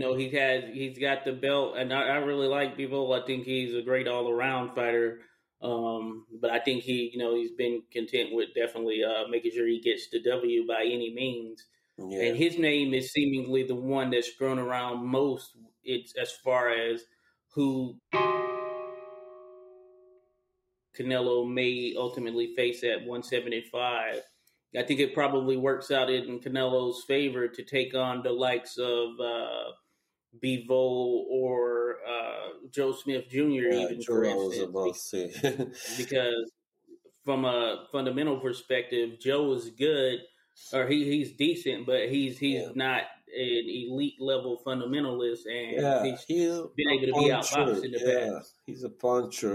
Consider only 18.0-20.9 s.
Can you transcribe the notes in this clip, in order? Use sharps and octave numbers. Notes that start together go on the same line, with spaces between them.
E4 F#4 G4 D#5 G#5 C6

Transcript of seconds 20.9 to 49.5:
Canelo may ultimately face at 175. I think it probably works out in Canelo's favor to take on the likes of uh, Bivol or uh, Joe Smith Jr. yeah, even Joe, for instance, say. because from a fundamental perspective, Joe is good or he, he's decent, but he's he's Yeah. not an elite level fundamentalist, and yeah, he's he's been able to be puncher. outboxed in the yeah, he's a puncher